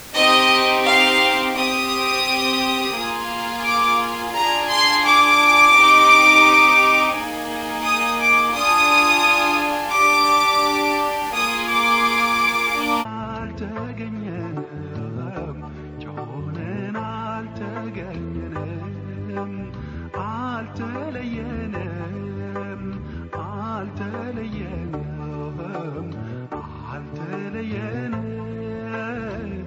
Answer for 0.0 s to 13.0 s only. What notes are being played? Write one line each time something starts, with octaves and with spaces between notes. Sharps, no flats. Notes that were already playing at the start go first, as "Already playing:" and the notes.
C4 D#4 G4 D#5
F5
C4 G4 D#6
A#3 F4 G#4
D6
D4 F4 G#4 A#5
C6
D6
C4 D#4 G4
A#3 D#4 G#4
D#6
D6
D4 F4 G#4 D#6
D4 G4 D6
A#3 F4 G#4 D#6
D6
A#3 D4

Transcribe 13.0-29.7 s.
አልተገኘንም ጨሆነን አልተገኘንም አልተለየንም አልተለየንም አልተለየንም።